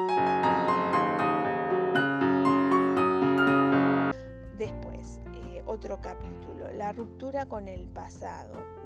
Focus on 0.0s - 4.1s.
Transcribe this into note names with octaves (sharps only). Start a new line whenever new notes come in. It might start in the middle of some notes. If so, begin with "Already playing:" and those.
Already playing: F#3 A#5
G#5
F#1
G#5
F2 A#5
F#1 C6
D#2 C6
D#2 D#6
D#2
F#3
C#3 F#6
F#2
C#3 C6
F#3 C#6
F#2 D#6
C#3
F6
C#3 D#6
F#1